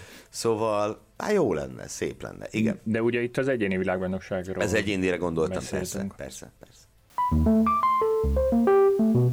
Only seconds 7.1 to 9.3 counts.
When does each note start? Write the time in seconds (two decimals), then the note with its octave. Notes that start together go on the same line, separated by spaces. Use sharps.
7.18 B5
7.32 D#2
7.46 A3
7.67 D6
7.83 C6
8.02 A4
8.24 C#2
8.37 C5
8.52 A#3
8.67 G4
8.99 A3
9.15 B2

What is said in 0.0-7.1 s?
Szóval Hát jó lenne, szép lenne, igen. De ugye itt az egyéni világbajnokságról Ez egyénire gondoltam, persze, persze, persze.